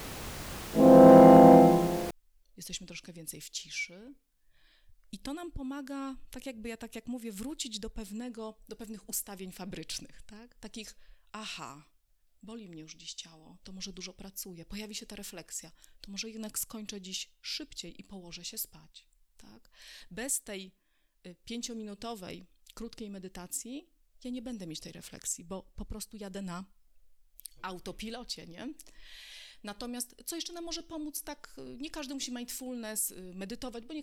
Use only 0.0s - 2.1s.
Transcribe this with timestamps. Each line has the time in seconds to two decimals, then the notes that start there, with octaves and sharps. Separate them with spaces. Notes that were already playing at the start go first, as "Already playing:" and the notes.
0.77 E3 F3 G#3 C4